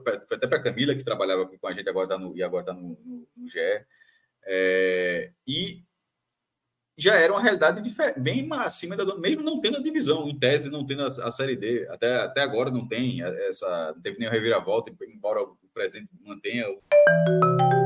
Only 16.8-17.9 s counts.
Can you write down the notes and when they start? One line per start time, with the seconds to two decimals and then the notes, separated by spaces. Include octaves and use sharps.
16.92 D5
17.07 E3
17.27 F#4
17.42 C3
17.59 G5
17.71 G4